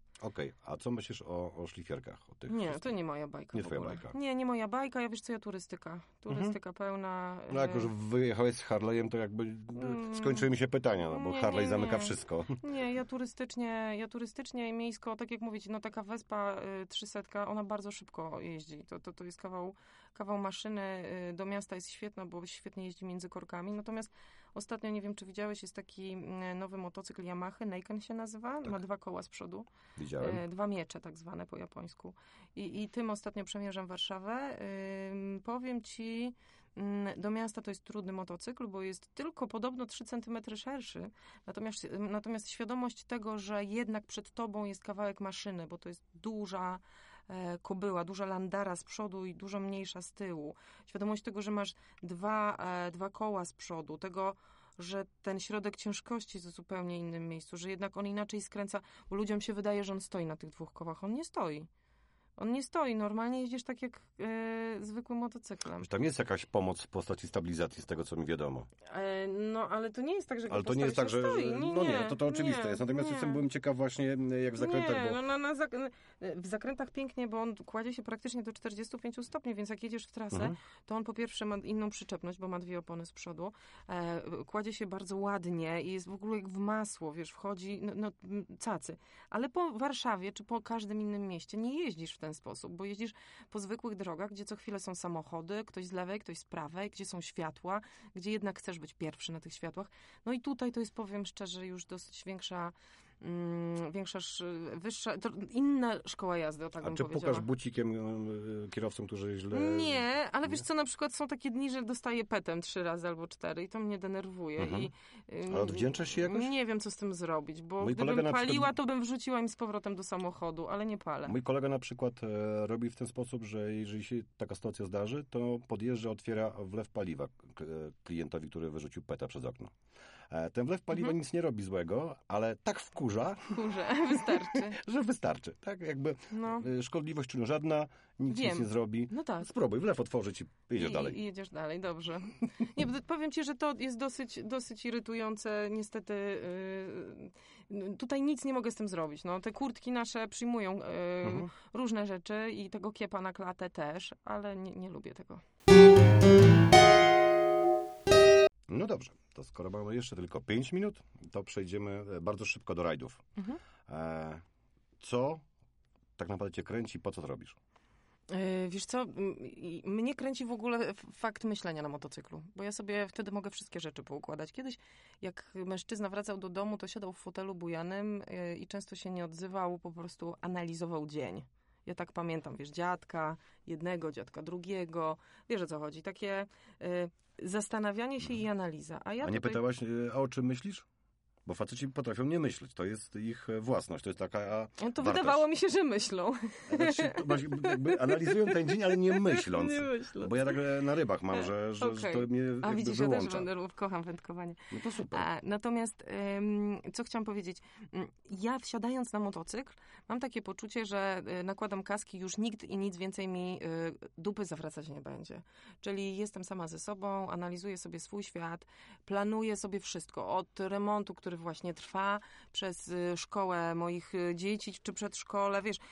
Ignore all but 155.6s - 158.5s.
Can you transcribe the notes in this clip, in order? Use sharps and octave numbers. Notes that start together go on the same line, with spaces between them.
F#3 G4
G#2 C3
A2 G3
A2 E3
F4 G#4 D#5 F#5
G4 D#5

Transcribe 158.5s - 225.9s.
No dobrze, to skoro mamy jeszcze tylko 5 minut, to przejdziemy e, bardzo szybko do rajdów. Mhm. E, co tak naprawdę cię kręci, po co to robisz? Yy, Wiesz co, mnie kręci w ogóle fakt myślenia na motocyklu, bo ja sobie wtedy mogę wszystkie rzeczy poukładać. Kiedyś, jak mężczyzna wracał do domu, to siadał w fotelu bujanym i często się nie odzywał, po prostu analizował dzień. Ja tak pamiętam, wiesz, dziadka jednego, dziadka drugiego, wiesz o co chodzi, takie yy, zastanawianie się i analiza. A ja A nie tutaj... pytałaś, a o czym myślisz? Bo faceci potrafią nie myśleć. To jest ich e, własność. To jest taka a, No to wartość. wydawało mi się, że myślą. Znaczy, jakby analizują ten dzień, ale nie myśląc. Nie myśląc. Bo ja tak e, na rybach mam, że, że, że Okej. to mnie A widzisz, ja wyłącza. też będę, kocham wędkowanie. No to super. A, natomiast ym, co chciałam powiedzieć? Ym, Ja wsiadając na motocykl mam takie poczucie, że nakładam kaski, już nikt i nic więcej mi y, dupy zawracać nie będzie. Czyli jestem sama ze sobą, analizuję sobie swój świat, planuję sobie wszystko. Od remontu, który właśnie trwa przez y, szkołę moich y, dzieci, czy przedszkole, wiesz,